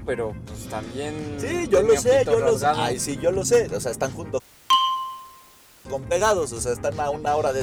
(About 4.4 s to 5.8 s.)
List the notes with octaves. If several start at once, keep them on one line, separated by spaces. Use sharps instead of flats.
C6 F#7